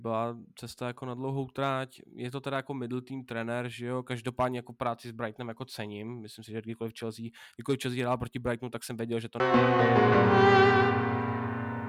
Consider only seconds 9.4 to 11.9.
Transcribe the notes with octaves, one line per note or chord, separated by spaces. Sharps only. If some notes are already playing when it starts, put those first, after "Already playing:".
Already playing: C3 C4 F#4
B2 B3
A#2 A#3
G#2 G#3
G2 G3
G4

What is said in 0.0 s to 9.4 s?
byla cesta jako na dlouhou tráť. Je to teda jako middle team trenér, že jo, každopádně jako práci s Brightonem jako cením. Myslím si, že kdykoliv Chelsea, kdykoliv Chelsea hrál proti Brightonu, tak jsem věděl, že to